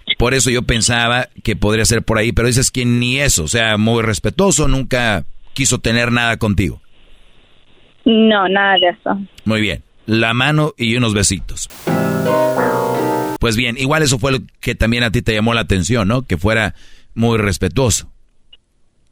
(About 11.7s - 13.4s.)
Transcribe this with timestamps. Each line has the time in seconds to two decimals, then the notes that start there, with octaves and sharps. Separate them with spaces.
11.87 G#2 C3 E3 F#3 G3 E5
12.26 D#4 B4 C#5 C6
12.57 B1 B2 A#3
12.94 D#4 G4 A4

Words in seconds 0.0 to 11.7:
por eso yo pensaba que podría ser por ahí, pero dices que ni eso, o sea, muy respetuoso, nunca quiso tener nada contigo. No, nada de eso. Muy bien. La mano y unos besitos.